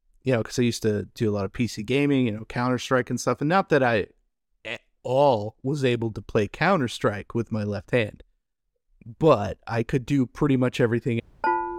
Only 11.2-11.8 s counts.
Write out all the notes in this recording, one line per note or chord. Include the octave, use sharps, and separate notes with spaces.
F4 C5 A5